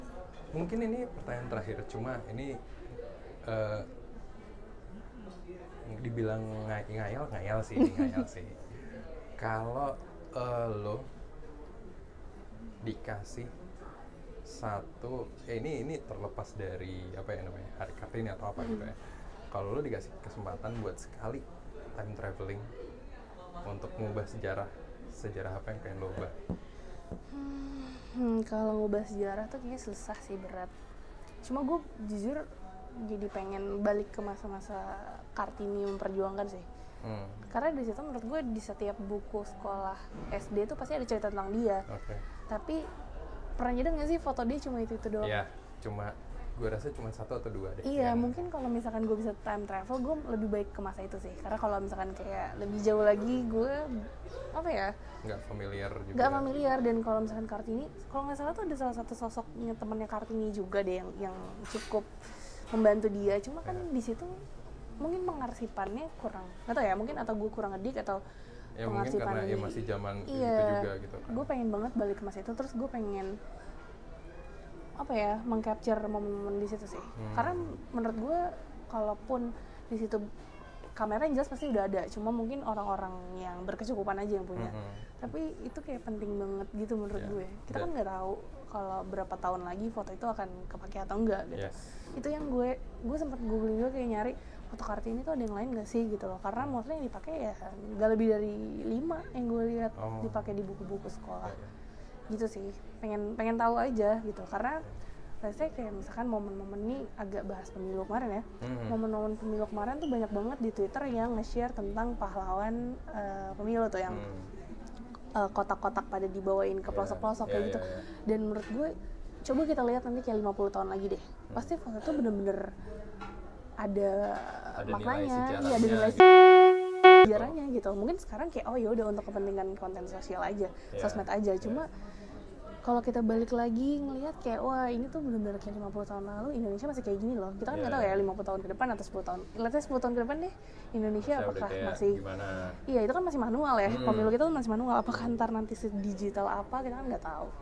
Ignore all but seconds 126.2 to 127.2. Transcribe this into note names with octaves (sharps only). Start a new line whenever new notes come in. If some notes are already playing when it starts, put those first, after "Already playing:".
Already playing: F#4
F#4